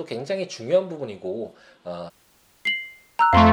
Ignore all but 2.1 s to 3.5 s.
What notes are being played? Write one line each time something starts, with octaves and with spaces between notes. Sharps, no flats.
C7 F#7
A#5 E6 F#6
F2 A3 F5 C6 C#6